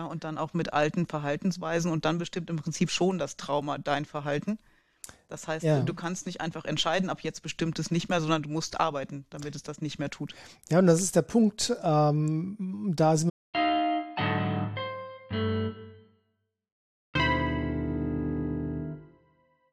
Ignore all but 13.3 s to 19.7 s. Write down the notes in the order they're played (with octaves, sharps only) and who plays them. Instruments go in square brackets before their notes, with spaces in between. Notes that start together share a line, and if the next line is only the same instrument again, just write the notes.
[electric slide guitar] D#4 D#5 F5
G#2 D3 F#3 D#5 F#5 A5
C5
G2 A3
[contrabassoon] G1 [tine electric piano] D#2 B2 C#7 [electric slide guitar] D#3 E4 [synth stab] C5 B5